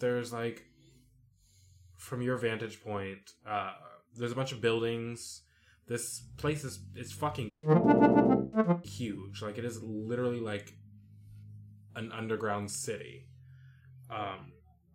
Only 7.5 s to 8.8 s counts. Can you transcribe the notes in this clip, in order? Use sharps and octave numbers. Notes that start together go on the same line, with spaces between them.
D#3
C2 A#2 F3 A3
D4
D4
D4
C4
A3
F3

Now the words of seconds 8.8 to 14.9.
huge. Like it is literally like an underground city. Um,